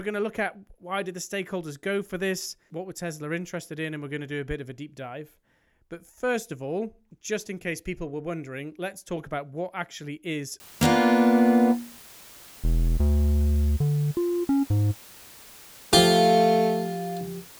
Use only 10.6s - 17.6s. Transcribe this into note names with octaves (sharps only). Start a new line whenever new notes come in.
A#3 B3 D4 F4
E1
D2
D3
F4
C#4
G#2
F3 A3 F4 G4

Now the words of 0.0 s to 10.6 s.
going to look at why did the stakeholders go for this? What were Tesla interested in? And we're going to do a bit of a deep dive. But first of all, just in case people were wondering, let's talk about what actually is